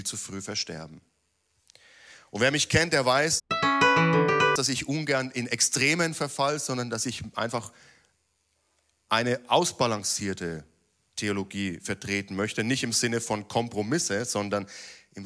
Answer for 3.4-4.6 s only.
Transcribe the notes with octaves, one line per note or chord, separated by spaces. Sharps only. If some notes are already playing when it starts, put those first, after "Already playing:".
E5
C#4
B4
E3
D3
G4
B4